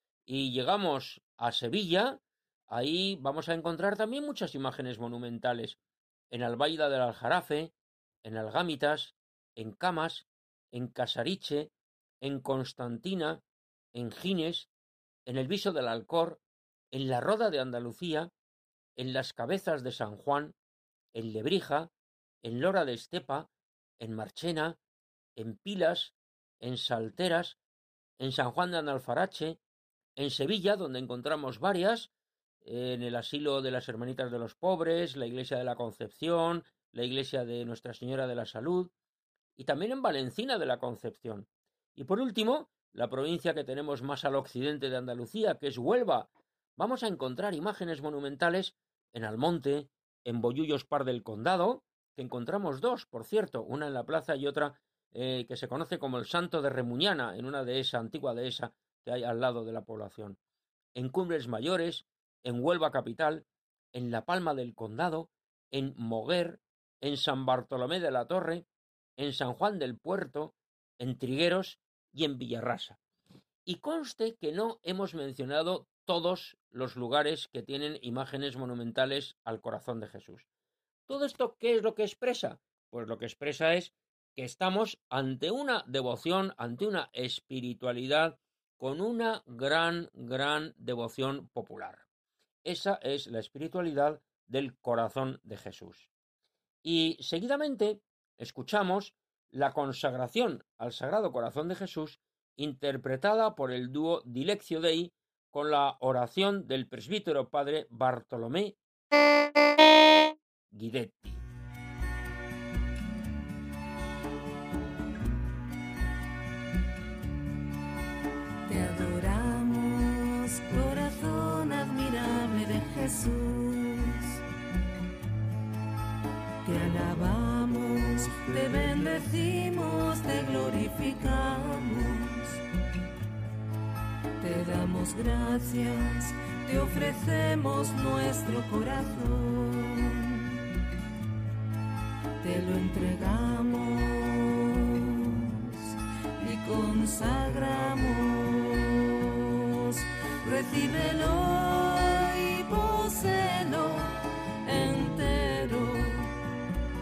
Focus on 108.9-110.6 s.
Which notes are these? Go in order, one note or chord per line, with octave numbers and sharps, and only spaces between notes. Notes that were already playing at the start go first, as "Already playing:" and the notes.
D4
D4
D#4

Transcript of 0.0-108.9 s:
y llegamos a Sevilla, ahí vamos a encontrar también muchas imágenes monumentales. En Albaida del Aljarafe, en Algámitas, en Camas, en Casariche, en Constantina, en Gines, en el Viso del Alcor, en la Roda de Andalucía, en las Cabezas de San Juan, en Lebrija, en Lora de Estepa, en Marchena, en Pilas, en Salteras, en San Juan de Analfarache, en Sevilla, donde encontramos varias, en el asilo de las Hermanitas de los Pobres, la iglesia de la Concepción, la iglesia de Nuestra Señora de la Salud, y también en Valencina de la Concepción. Y por último, la provincia que tenemos más al occidente de Andalucía, que es Huelva, vamos a encontrar imágenes monumentales en Almonte, en Bollullos Par del Condado, que encontramos dos, por cierto, una en la plaza y otra eh, que se conoce como el Santo de Remuñana, en una dehesa, antigua dehesa que hay al lado de la población. En Cumbres Mayores, en Huelva Capital, en La Palma del Condado, en Moguer, en San Bartolomé de la Torre, en San Juan del Puerto, en Trigueros y en Villarrasa. Y conste que no hemos mencionado todos los lugares que tienen imágenes monumentales al corazón de Jesús. ¿Todo esto qué es lo que expresa? Pues lo que expresa es que estamos ante una devoción, ante una espiritualidad con una gran, gran devoción popular. Esa es la espiritualidad del corazón de Jesús. Y seguidamente escuchamos la consagración al Sagrado Corazón de Jesús, interpretada por el dúo Dileccio Dei con la oración del presbítero padre Bartolomé